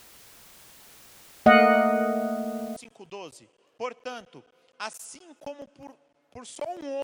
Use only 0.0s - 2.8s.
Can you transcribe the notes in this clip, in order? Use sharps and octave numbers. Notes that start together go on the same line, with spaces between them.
A3 A#3 D#5 F5 F#5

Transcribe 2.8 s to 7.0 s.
5,12. Portanto, assim como por, por só um